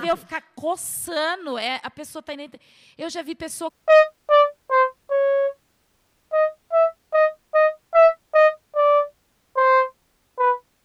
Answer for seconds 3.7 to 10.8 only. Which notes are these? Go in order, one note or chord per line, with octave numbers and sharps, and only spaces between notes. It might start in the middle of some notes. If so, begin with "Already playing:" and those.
D#5
D5
C5
C#5
D#5
E5
D#5
D#5
E5
D#5
D5
C5
B4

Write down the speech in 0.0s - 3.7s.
ver eu ficar coçando? É, a pessoa tá indo. Eu já vi pessoa